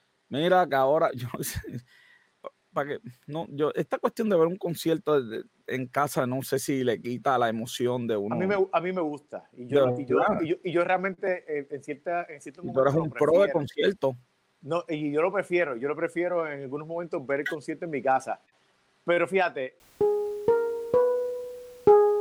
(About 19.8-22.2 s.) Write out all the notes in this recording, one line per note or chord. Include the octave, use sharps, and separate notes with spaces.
G#4
A#4
B4
G#4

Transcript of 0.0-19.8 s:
Mira que ahora, yo para que, no, yo, esta cuestión de ver un concierto en casa, no sé si le quita la emoción de uno. A mí me, a mí me gusta. Y yo, y yo, y yo, realmente, eh, en, cierta, en ciertos momentos. Tú eres un pro de concierto. No, y yo lo prefiero. Yo lo prefiero en algunos momentos ver el concierto en mi casa. Pero fíjate,